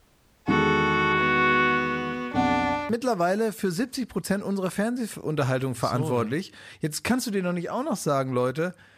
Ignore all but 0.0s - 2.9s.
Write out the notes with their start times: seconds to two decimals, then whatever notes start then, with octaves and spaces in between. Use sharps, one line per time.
0.48 E2 D#3 G#3 F#4 A4
1.18 B3
2.34 B1 F2 D4 F#5